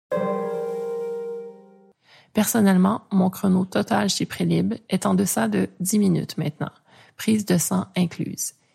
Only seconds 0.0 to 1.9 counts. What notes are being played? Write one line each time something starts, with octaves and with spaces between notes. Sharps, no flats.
G3 G#4 A#4 C5 D5